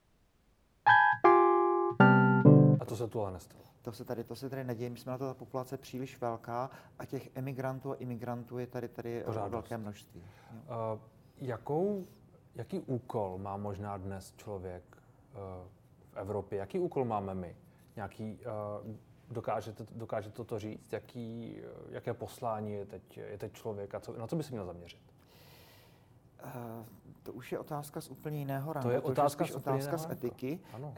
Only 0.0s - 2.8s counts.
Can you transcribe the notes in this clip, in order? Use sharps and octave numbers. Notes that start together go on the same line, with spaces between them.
G#5 A5 B5 G6 G#6
F4 G4 G#5 C6 D6
C3 G3 B3 G4 A5 F6
B2 D3 G3 C5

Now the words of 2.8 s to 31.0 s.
A to se tu ale nestalo. To se tady, to se tady neděje. My jsme na to ta populace příliš velká a těch emigrantů a imigrantů je tady, tady Pořád velké množství. Uh, jakou, jaký úkol má možná dnes člověk uh, v Evropě? Jaký úkol máme my? Nějaký, uh, dokážete, dokážete toto říct? Jaký, jaké poslání je teď, je teď člověk a co, na co by se měl zaměřit? Uh, to už je otázka z úplně jiného rangu. To je otázka, to je z, otázka z etiky, ano.